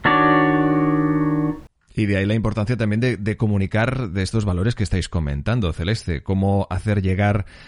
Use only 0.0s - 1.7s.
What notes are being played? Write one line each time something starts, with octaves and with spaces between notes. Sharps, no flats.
D#3 D4 F#4 C#5 D5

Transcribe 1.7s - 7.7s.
Y de ahí la importancia también de, comunicar de estos valores que estáis comentando, Celeste. Cómo hacer llegar